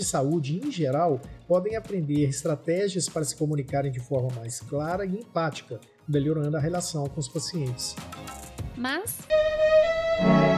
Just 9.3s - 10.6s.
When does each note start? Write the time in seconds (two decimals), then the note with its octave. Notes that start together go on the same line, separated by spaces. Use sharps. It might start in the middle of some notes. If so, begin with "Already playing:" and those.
Already playing: D#5
9.61 D#5
9.89 E5
10.19 D#3 F#3 A3 C#4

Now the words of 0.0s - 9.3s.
de saúde, em geral, podem aprender estratégias para se comunicarem de forma mais clara e empática, melhorando a relação com os pacientes. Mas,